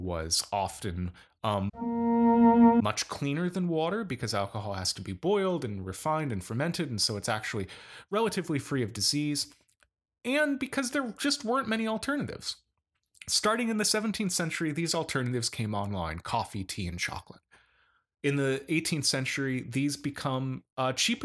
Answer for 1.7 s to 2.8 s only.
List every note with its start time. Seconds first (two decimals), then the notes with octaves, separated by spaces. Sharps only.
1.78 A#3